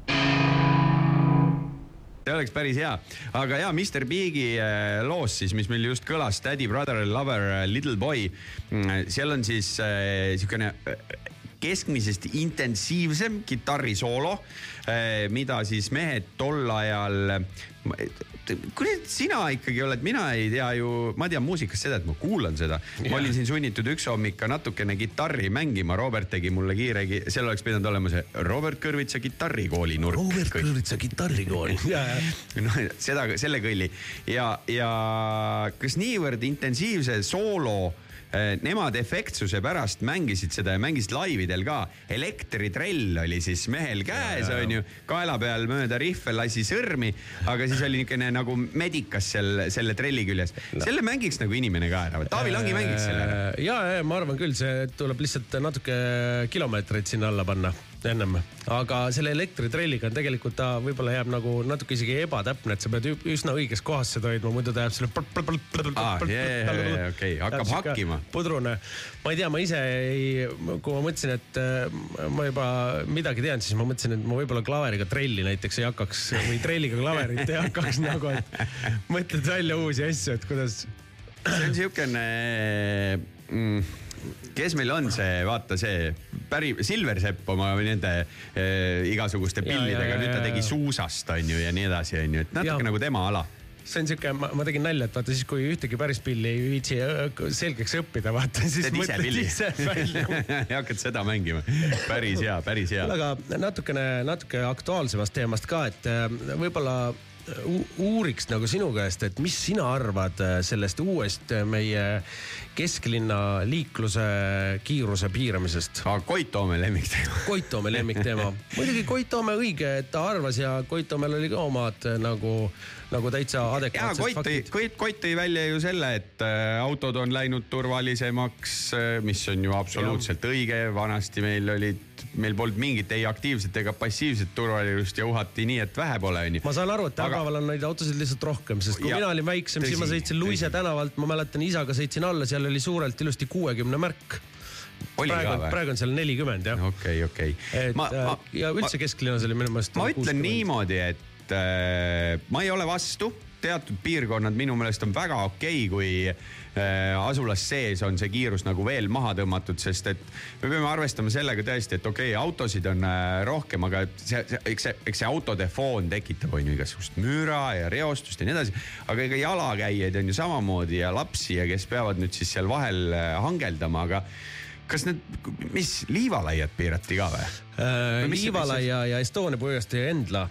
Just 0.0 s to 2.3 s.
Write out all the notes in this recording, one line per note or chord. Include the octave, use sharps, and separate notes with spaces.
C#3 E3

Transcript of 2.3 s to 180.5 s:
see oleks päris hea. aga ja Mr Bigi äh, loos siis, mis meil just kõlas, Daddy Brother Lover äh, Little Boy. seal on siis äh, siukene äh, keskmisest intensiivsem kitarrisoolo, mida siis mehed tol ajal. Kuidas sina ikkagi oled, mina ei tea ju, ma tean muusikast seda, et ma kuulan seda. ma olin siin sunnitud üks hommik ka natukene kitarri mängima, Robert tegi mulle kiire, seal oleks pidanud olema see Robert Kõrvitsa kitarrikooli nurk. Robert Kõrvitsa kitarrikool. noh, seda, selle kõlli ja, ja kas niivõrd intensiivse soolo Nemad efektsuse pärast mängisid seda ja mängisid laividel ka. elektritrell oli siis mehel käes, onju, kaela peal mööda rihve lasi sõrmi, aga siis oli niisugune nagu medikas seal selle trelli küljes. selle mängiks nagu inimene ka ära, Taavi Langi mängiks selle ära. ja, ja ma arvan küll, see tuleb lihtsalt natuke kilomeetreid sinna alla panna ennem, aga selle elektritrelliga on tegelikult ta võib-olla jääb nagu natuke isegi ebatäpne, et sa pead üsna õiges kohas seda hoidma, muidu ta jääb selle. Okei, hakkab hakkima. pudrune, ma ei tea, ma ise ei, kui ma mõtlesin, et äh, ma juba midagi tean, siis ma mõtlesin, et ma võib-olla klaveriga trelli näiteks ei hakkaks või trelliga klaverit ei hakkaks nagu, et mõtled välja uusi asju, et kuidas see on siukene mm, kes meil on see, vaata see päri, Silversepp oma nende eh, igasuguste pillidega, nüüd ta tegi suusast on ju ja nii edasi, on ju, et natuke Ja. nagu tema ala. see on siuke, ma tegin nalja, et vaata siis, kui ühtegi päris pilli ei viitsi äh, selgeks õppida, vaata siis teed ise pilli ja hakkad seda mängima, päris hea, päris hea. aga natukene, natuke aktuaalsemast teemast ka, et äh, võib-olla uuriks nagu sinu käest, et mis sina arvad äh, sellest uuest äh, meie kesklinna liikluse kiiruse piiramisest? aga Koit Toome lemmikteema. Koit Toome lemmikteema. muidugi Koit Toome õige, et ta arvas ja Koit Toomel oli ka omad äh, nagu, nagu täitsa ja adekvaatsed Koit tõi, Koit, Koit tõi välja ju selle, et äh, autod on läinud turvalisemaks, mis on ju absoluutselt õige, vanasti meil olid, meil polnud mingit ei aktiivset ega passiivset turvalisust ja uhati nii, et vähe pole, onju. ma saan aru, et Aga- tänapäeval on neid autosid lihtsalt rohkem, sest kui Ja, mina olin väiksem, siis ma sõitsin Luise tänavalt, ma mäletan isaga sõitsin alla, seal oli suurelt ilusti kuuekümne märk. Oli ka praegu või?, praegu on seal nelikümmend jah. okei, okei. et ma, ma, ja üldse kesklinnas oli minu meelest. ma ütlen. niimoodi, et äh, ma ei ole vastu, teatud piirkonnad minu meelest on väga okei okay,, kui äh, asulas sees on see kiirus nagu veel maha tõmmatud, sest et me peame arvestama sellega tõesti, et okei okay,, autosid on äh, rohkem, aga see, see, eks see, eks see autode foon tekitab, on ju igasugust müra ja reostust ja nii edasi. aga ega jalakäijaid on ju samamoodi ja lapsi ja kes peavad nüüd siis seal vahel äh, hangeldama, aga kas need, mis liivalaiad piirati ka või? äh, mis see- Liivala mis see- ja, Estonia puiestee ja Endla.